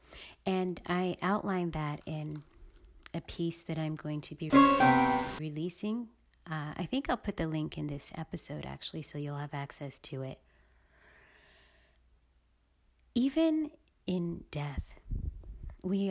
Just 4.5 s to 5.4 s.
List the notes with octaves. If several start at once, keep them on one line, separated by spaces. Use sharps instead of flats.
C#4 C5 C#5
C3 B3 G5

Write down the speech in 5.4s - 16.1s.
releasing. Uh, I think I'll put the link in this episode actually, so you'll have access to it. Even in death, we